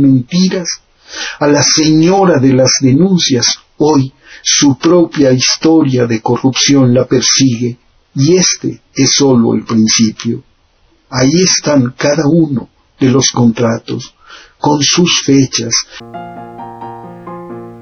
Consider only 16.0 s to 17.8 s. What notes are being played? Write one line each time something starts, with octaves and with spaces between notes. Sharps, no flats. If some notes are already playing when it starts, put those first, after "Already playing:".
Already playing: A#2
F3 F5 G#5
A#2 F5 G#5
A#2 G5 A#5
A#2 G5 A#5
F3
F3 G#5 C6
A#2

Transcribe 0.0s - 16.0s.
mentiras, a la señora de las denuncias, hoy su propia historia de corrupción la persigue, y este es sólo el principio. Ahí están cada uno de los contratos, con sus fechas,